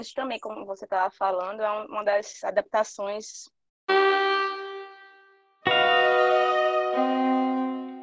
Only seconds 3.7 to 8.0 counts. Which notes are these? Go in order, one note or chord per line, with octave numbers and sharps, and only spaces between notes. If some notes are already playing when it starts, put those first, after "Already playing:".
G4
F#4 B4 D#5 F5
C4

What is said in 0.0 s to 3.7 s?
também, como você estava falando, é uma das adaptações